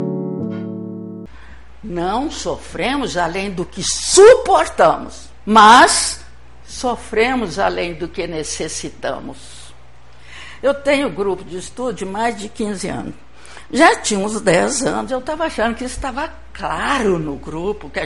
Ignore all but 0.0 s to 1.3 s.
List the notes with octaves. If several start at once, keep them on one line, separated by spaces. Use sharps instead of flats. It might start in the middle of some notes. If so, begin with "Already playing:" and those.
Already playing: D3 F#3 A3 C#4
A2 F#3 A3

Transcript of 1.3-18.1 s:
não sofremos além do que suportamos, mas sofremos além do que necessitamos. Eu tenho grupo de estudo de mais de 15 anos. Já tinha uns 10 anos, eu estava achando que estava claro no grupo, que a